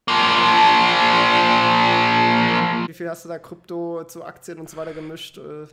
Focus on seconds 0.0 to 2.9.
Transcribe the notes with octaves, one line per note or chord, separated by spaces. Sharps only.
F3 A#3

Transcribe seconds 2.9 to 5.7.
Wie viel hast du da Krypto zu Aktien und so weiter gemischt? Äh?